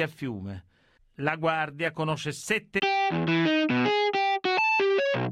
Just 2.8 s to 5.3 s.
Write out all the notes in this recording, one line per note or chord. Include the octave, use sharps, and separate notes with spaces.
G4
E2
E3
D#4
B2
G#4
G4
F#4
A5
G4
C#5
B1